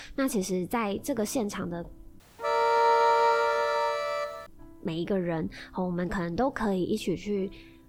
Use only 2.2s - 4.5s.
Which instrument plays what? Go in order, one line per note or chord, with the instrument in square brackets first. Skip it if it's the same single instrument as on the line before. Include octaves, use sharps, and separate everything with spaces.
[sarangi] A#4 [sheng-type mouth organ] D5 E5